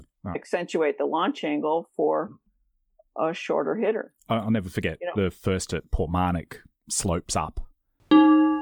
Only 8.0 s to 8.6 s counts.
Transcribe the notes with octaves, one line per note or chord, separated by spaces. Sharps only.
D#4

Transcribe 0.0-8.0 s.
accentuate the launch angle for a shorter hitter. I'll never forget you know? the first at Port Portmarnock slopes up